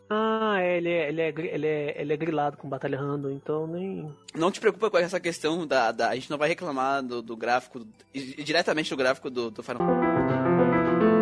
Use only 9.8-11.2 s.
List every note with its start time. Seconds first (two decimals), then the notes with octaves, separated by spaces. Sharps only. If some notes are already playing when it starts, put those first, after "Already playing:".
Already playing: F3 G4
9.88 B3
10.02 E4
10.16 C3
10.30 C3
10.45 F3
10.59 B3
10.72 E4
10.87 F3
11.01 A3